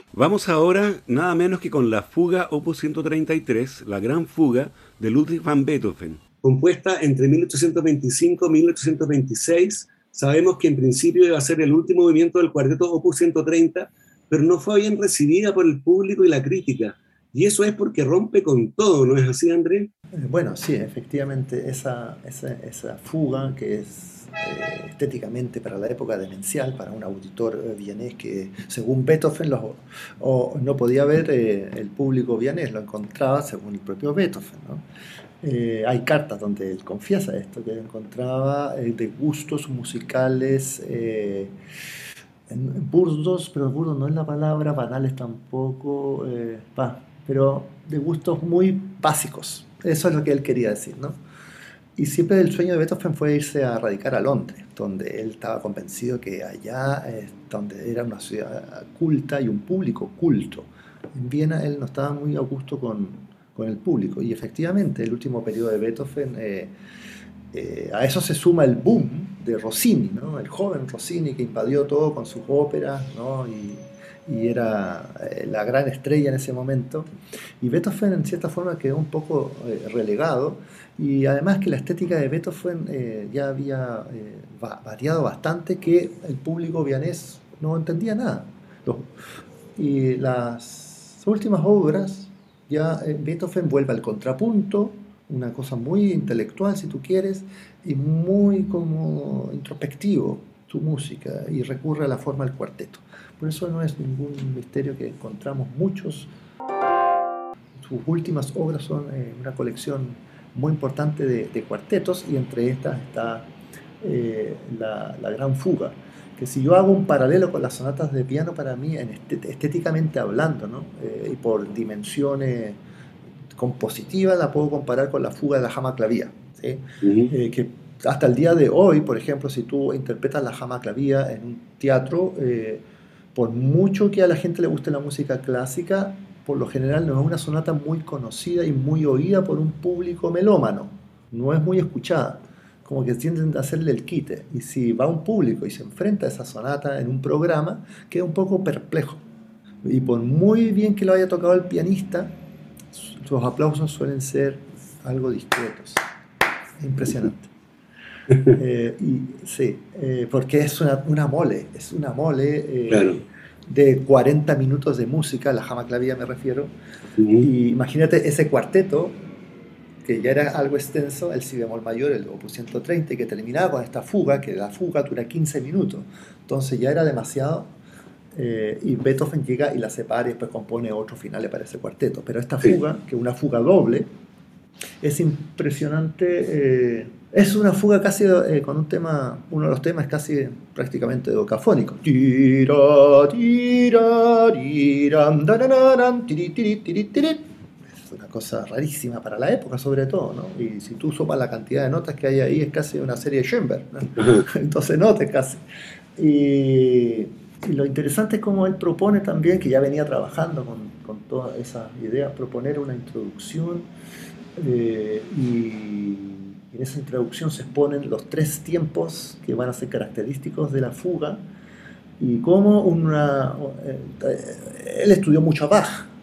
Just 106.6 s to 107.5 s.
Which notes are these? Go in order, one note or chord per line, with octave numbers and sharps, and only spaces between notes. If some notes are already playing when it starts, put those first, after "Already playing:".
Already playing: C4 A#4
G3 D5 G5
C5 F5
F4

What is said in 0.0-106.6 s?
Vamos ahora nada menos que con la fuga Opus 133, la gran fuga de Ludwig van Beethoven. Compuesta entre 1825 y 1826, sabemos que en principio iba a ser el último movimiento del cuarteto Opus 130, pero no fue bien recibida por el público y la crítica. Y eso es porque rompe con todo, ¿no es así, Andrés? Eh, bueno, sí, efectivamente, esa, esa, esa fuga que es eh, estéticamente para la época demencial, para un auditor eh, vienés que según Beethoven o, no podía ver el público vienés, lo encontraba según el propio Beethoven. hay cartas donde él confiesa esto, que encontraba de gustos musicales en burdos, pero burdos no es la palabra, banales tampoco, eh, pero de gustos muy básicos. Eso es lo que él quería decir, ¿no? Y siempre el sueño de Beethoven fue irse a radicar a Londres, donde él estaba convencido que allá, eh, donde era una ciudad culta y un público culto. En Viena él no estaba muy a gusto con, con el público. Y efectivamente, el último periodo de Beethoven, eh, eh, a eso se suma el boom de Rossini, el joven Rossini que invadió todo con sus óperas y, era eh, la gran estrella en ese momento. Y Beethoven en cierta forma quedó un poco eh, relegado y además que la estética de Beethoven ya había variado bastante que el público vianés no entendía nada. y las últimas obras ya Beethoven vuelve al contrapunto, una cosa muy intelectual, si tú quieres, y muy como introspectivo su música, y recurre a la forma del cuarteto. Por eso no es ningún misterio que encontramos muchos,